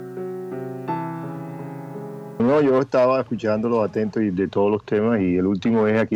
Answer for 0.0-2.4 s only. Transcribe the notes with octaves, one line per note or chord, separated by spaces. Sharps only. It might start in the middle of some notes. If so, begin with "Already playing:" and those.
Already playing: C3 F#3
F#3
C3
E3 A5
C#3
C#3
G#3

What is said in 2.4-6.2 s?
No, yo estaba escuchándolo atento y de todos los temas y el último es aquí